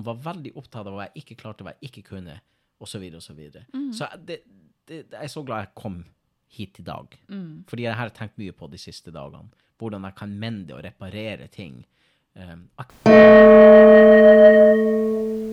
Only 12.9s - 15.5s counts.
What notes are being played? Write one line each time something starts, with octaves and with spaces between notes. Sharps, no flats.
A3 D#5